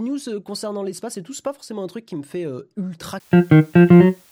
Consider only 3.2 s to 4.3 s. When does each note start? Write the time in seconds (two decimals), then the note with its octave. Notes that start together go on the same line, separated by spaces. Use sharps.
3.33 F3
3.51 D#3
3.75 F3
3.90 F3
4.00 F#3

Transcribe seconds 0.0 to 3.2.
news euh, concernant l'espace et tout, c'est pas forcément un truc qui me fait euh, ultra